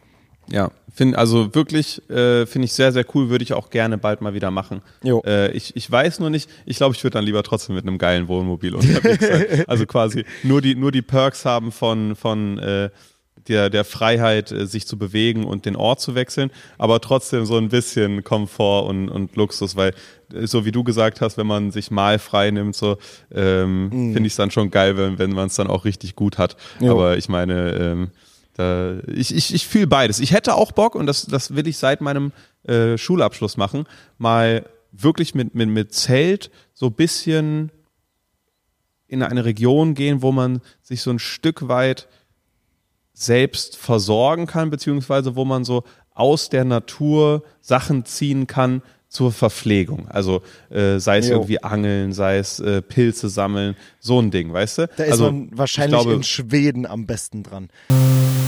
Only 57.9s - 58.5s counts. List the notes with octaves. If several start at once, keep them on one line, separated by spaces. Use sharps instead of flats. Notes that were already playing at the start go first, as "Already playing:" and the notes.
Already playing: C3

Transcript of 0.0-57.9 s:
Ja, finde also wirklich äh, finde ich sehr sehr cool, würde ich auch gerne bald mal wieder machen. Jo. Äh, ich, ich weiß nur nicht, ich glaube, ich würde dann lieber trotzdem mit einem geilen Wohnmobil unterwegs sein. also quasi nur die nur die Perks haben von von äh, der, der Freiheit, äh, sich zu bewegen und den Ort zu wechseln, aber trotzdem so ein bisschen Komfort und, und Luxus, weil äh, so wie du gesagt hast, wenn man sich mal frei nimmt, so ähm, mm. finde ich es dann schon geil, wenn, wenn man es dann auch richtig gut hat. Jo. Aber ich meine, ähm, da, ich ich, ich fühle beides. Ich hätte auch Bock, und das, das will ich seit meinem äh, Schulabschluss machen, mal wirklich mit, mit, mit Zelt so ein bisschen in eine Region gehen, wo man sich so ein Stück weit selbst versorgen kann, beziehungsweise wo man so aus der Natur Sachen ziehen kann zur Verpflegung. Also äh, sei es jo. irgendwie Angeln, sei es äh, Pilze sammeln, so ein Ding, weißt du? Da ist also, man wahrscheinlich glaube, in Schweden am besten dran